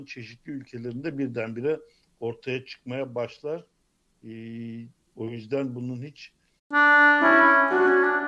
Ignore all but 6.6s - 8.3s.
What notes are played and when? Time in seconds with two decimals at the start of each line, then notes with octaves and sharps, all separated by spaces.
6.73 D4
7.22 C#4 E4
7.71 D4 F#4
7.88 C#4
8.04 D4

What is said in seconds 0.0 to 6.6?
çeşitli ülkelerinde birdenbire ortaya çıkmaya başlar. E, o yüzden bunun hiç